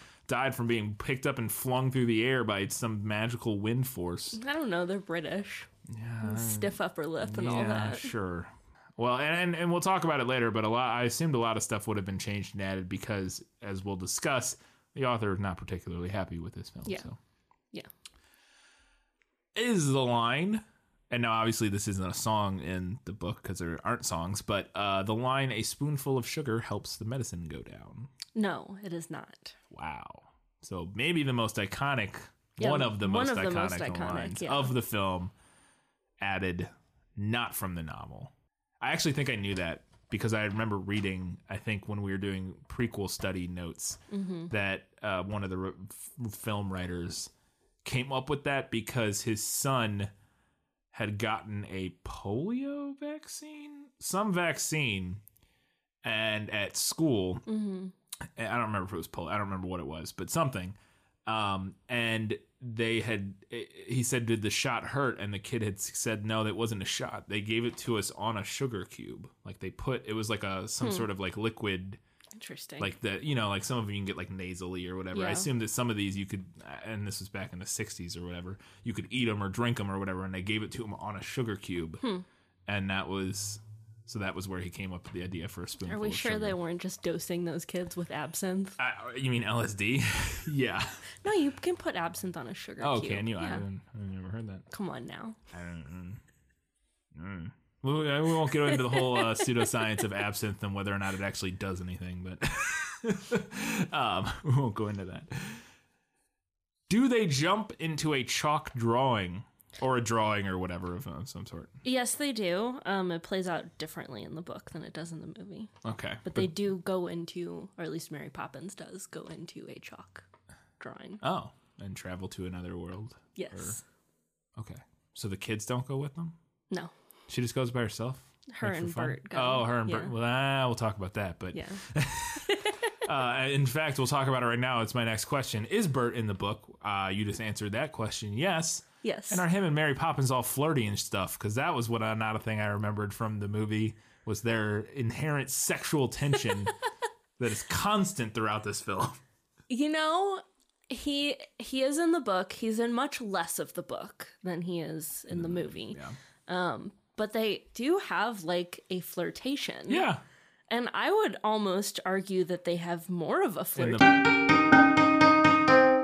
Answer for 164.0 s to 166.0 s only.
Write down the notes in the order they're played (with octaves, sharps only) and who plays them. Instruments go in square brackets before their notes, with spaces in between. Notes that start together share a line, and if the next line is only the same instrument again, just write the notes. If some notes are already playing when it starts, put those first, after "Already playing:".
[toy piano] C#4 [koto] G4
[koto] A#4
D#4
[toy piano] C#4 [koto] D#4
[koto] D#4
D#4
D#4
C4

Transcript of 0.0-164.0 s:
died from being picked up and flung through the air by some magical wind force. I don't know. They're British. Yeah. Stiff upper lip and all that. Sure. Well, and, and and we'll talk about it later, but a lot I assumed a lot of stuff would have been changed and added because, as we'll discuss, the author is not particularly happy with this film. Yeah. So Yeah. is the line, and now obviously this isn't a song in the book because there aren't songs, but uh, the line "A spoonful of sugar helps the medicine go down." No, it is not. Wow. So maybe the most iconic, Yeah, one of the one most of the iconic, most iconic, lines yeah. of the film, added not from the novel. I actually think I knew that because I remember reading. I think when we were doing prequel study notes, Mm-hmm. that uh, one of the r- f- film writers came up with that because his son had gotten a polio vaccine, some vaccine, and at school. Mm-hmm. I don't remember if it was polio. I don't remember what it was, but something. Um, and they had, he said, did the shot hurt? And the kid had said, no, that wasn't a shot. They gave it to us on a sugar cube. Like they put, it was like a, some Hmm. sort of like liquid, Interesting. like the, you know, like some of them you can get like nasally or whatever. I assume that some of these you could, and this was back in the 60s or whatever, you could eat them or drink them or whatever. And they gave it to him on a sugar cube. Hmm. And that was, so that was where he came up with the idea for a spoonful Are we sure sugar. they weren't just dosing those kids with absinthe? Uh, you mean LSD? yeah. No, you can put absinthe on a sugar Oh, cube. can you? I, Yeah. haven't, I've never heard that. Come on now. I don't. Mm. Well, we we won't get into the whole uh, pseudoscience of absinthe and whether or not it actually does anything, but um, we won't go into that. Do they jump into a chalk drawing or a drawing or whatever of uh, some sort? Yes, they do. Um, it plays out differently in the book than it does in the movie. Okay, But they do go into, or at least Mary Poppins does, go into a chalk drawing. oh, and travel to another world. Yes. Okay, so the kids don't go with them. No. She just goes by herself. Her Like, and? Bert go. Oh, her and Yeah. Bert. Well, ah, we'll talk about that. But Yeah. Uh, in fact, we'll talk about it right now. It's my next question. Is Bert in the book? Uh, you just answered that question. Yes. Yes. And are him and Mary Poppins all flirty and stuff? Because that was what not a thing I remembered from the movie was their inherent sexual tension that is constant throughout this film. You know, he he is in the book. He's in much less of the book than he is in the movie. Yeah. Um, But they do have like a flirtation. Yeah. And I would almost argue that they have more of a the book?